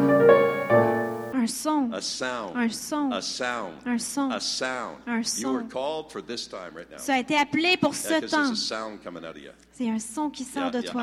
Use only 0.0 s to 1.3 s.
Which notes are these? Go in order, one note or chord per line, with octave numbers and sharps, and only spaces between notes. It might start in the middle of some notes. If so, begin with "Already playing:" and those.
Already playing: C#3 G3 A#3
D5
A#4
C#5
A#2 A3 D5